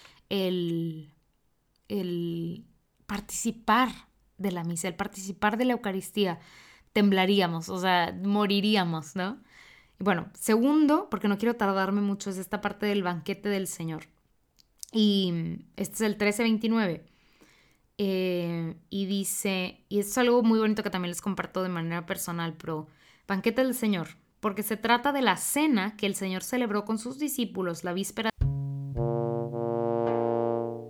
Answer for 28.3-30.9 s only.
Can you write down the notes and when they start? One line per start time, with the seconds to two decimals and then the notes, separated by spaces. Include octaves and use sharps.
28.41 C#3
28.96 A#2 C#3
29.51 A#2
30.06 D3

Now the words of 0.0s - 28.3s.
el, el participar de la misa, el participar de la Eucaristía, temblaríamos, o sea, moriríamos, ¿no? Y bueno, segundo, porque no quiero tardarme mucho, es esta parte del banquete del Señor. Y este es el 1329. Eh, y dice, y es algo muy bonito que también les comparto de manera personal, pero banquete del Señor, porque se trata de la cena que el Señor celebró con sus discípulos la víspera